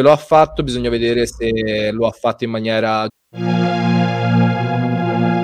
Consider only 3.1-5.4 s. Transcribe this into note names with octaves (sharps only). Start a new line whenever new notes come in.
A#2 F3 F5 G#5
A#2 F3
A#2 F3
B2
A#2 F3 F5 G#5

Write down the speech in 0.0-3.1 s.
lo ha fatto, bisogna vedere se lo ha fatto in maniera